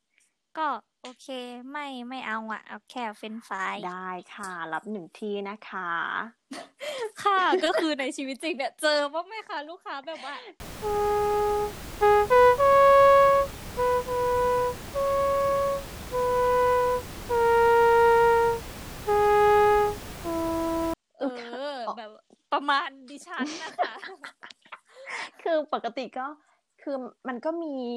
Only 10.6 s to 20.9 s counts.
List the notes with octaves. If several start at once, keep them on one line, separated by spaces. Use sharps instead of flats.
G#4
G#4
B4
C#5
B4
B4
C#5
B4
A#4
G#4
E4